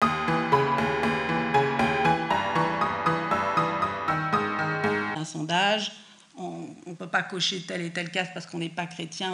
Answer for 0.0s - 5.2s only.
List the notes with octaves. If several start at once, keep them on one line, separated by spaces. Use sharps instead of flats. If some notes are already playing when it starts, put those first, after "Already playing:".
D#2 D#6
E3
C#3 B5
D#2
D#2
E3
C#3 G#5
D#2 G5
E3 G#5
G2 A#5
E3 C#6
G2 D#6
E3 D#6
G2 E6
E3 D#6
G2 D#6
D#3 E6
G#2 D#6
D#3
G#2